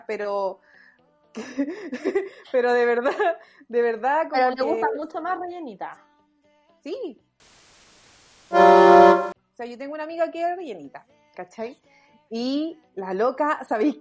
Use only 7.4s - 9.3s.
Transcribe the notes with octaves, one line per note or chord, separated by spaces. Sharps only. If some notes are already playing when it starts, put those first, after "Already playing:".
F#3 G3 F4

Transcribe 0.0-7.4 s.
pero. pero de verdad, de verdad, como Pero te que- gusta mucho más rellenita. Sí.